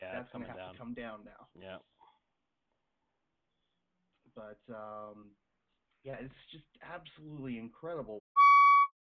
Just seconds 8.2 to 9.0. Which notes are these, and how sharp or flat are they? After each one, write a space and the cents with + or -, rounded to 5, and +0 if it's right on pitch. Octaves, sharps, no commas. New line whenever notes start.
C#6 +35